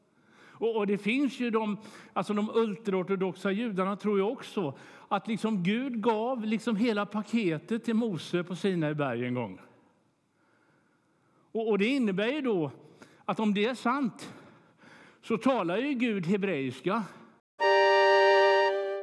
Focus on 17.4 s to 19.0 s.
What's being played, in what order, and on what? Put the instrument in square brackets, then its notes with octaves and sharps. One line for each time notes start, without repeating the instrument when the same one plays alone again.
[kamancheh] G4 D5 [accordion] A#5